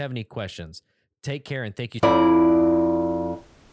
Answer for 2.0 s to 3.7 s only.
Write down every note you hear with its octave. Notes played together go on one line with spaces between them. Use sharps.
F2 E4 D5